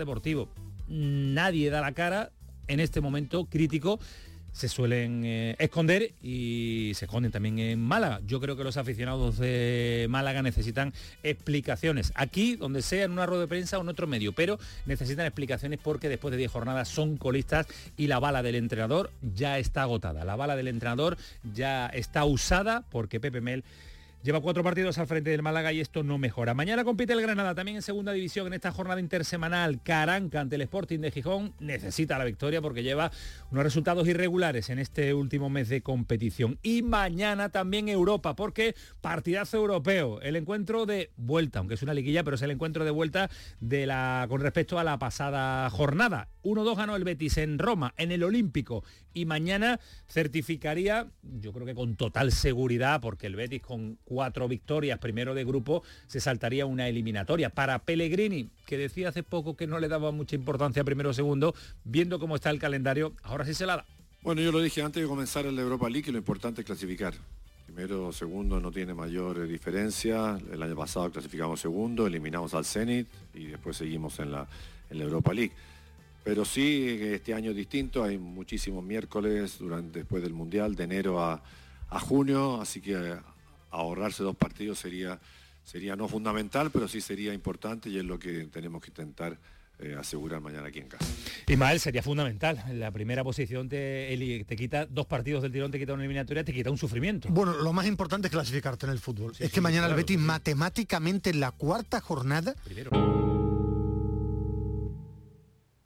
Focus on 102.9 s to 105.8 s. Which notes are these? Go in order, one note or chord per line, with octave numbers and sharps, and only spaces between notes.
C2 G#2 D#3 G#4 A4